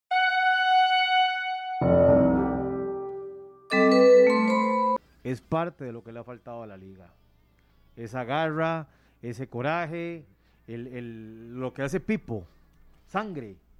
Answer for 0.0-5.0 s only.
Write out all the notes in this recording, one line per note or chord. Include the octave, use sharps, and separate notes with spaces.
F#5
F1
C2
G4
G3 C4 A4 D#5 D6
B4
A3 C6
C5 B5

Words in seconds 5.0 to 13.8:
es parte de lo que le ha faltado a la liga. Esa garra, ese coraje, el, el- lo que hace Pipo, sangre,